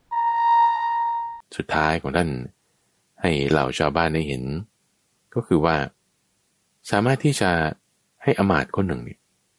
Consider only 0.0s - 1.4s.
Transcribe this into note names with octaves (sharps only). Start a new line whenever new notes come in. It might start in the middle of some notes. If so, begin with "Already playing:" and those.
A#5